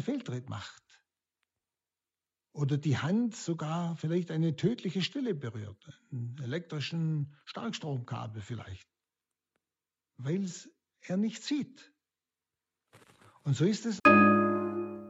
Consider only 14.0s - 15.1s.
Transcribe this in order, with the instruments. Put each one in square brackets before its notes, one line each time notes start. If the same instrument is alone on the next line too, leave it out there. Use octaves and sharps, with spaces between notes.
[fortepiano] G#2 D4 [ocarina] F4 [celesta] D#6 G#6 D#7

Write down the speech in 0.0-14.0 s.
Fehltritt macht. Oder die Hand sogar vielleicht eine tödliche Stelle berührt, einen elektrischen Starkstromkabel vielleicht, weil er nicht sieht. Und so ist es